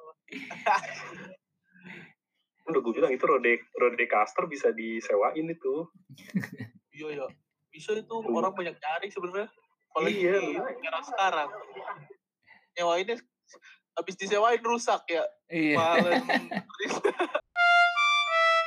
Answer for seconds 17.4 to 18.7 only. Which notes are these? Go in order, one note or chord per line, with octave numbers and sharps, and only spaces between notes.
F5
D6
E5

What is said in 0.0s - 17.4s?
lah. Udah gue bilang itu rode rode caster bisa disewain itu. Iya ya, bisa itu orang banyak nyari sebenarnya. Apalagi Iya, era sekarang. Nyewainnya habis disewain rusak ya. Iya. Malah